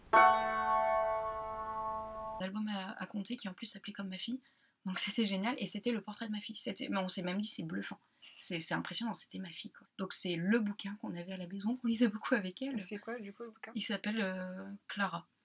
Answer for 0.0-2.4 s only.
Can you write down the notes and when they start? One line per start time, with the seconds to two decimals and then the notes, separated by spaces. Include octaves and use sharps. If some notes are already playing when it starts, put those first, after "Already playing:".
0.13 A3 F#5